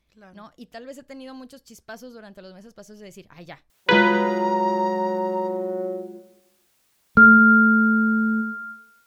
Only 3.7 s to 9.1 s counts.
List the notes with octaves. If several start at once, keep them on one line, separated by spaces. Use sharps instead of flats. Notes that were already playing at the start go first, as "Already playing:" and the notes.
F#3 G#3 F4 G#4 B4 A#5
A3 F6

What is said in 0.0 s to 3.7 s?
¿No? Y tal vez he tenido muchos chispazos durante los meses pasados de decir, ay, ya,